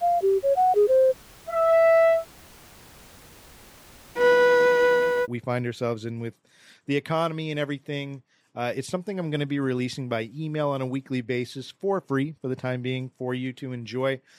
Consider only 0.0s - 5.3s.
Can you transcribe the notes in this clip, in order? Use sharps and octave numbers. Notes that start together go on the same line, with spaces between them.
F5
G4
C#5
F#5
G#4
C5
E5
B4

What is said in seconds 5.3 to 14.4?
we find ourselves in with the economy and everything, uh, it's something I'm going to be releasing by email on a weekly basis for free for the time being for you to enjoy.